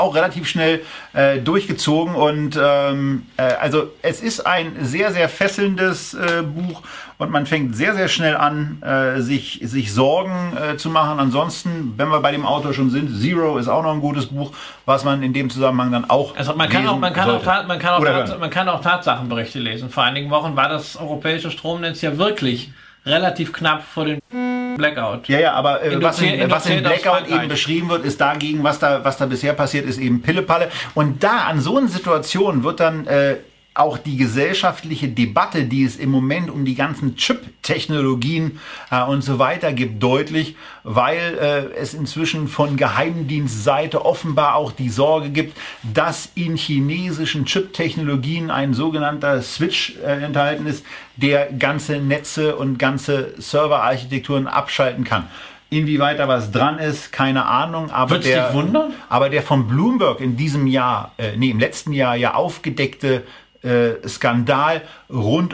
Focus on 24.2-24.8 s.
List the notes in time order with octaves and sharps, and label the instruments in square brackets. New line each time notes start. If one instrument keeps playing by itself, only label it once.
[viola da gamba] B3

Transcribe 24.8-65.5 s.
Blackout. Ja, ja, aber äh, was, in, was in Blackout eben beschrieben wird, ist dagegen, was da, was da bisher passiert ist, eben Pillepalle. Und da an so einer Situation wird dann äh, auch die gesellschaftliche Debatte, die es im Moment um die ganzen Chip-Technologien äh, und so weiter gibt, deutlich, weil äh, es inzwischen von Geheimdienstseite offenbar auch die Sorge gibt, dass in chinesischen Chip-Technologien ein sogenannter Switch äh, enthalten ist, der ganze Netze und ganze Serverarchitekturen abschalten kann. Inwieweit da was dran ist, keine Ahnung. Aber Würdest der, aber der von Bloomberg in diesem Jahr, äh, nee, im letzten Jahr ja aufgedeckte äh, Skandal rund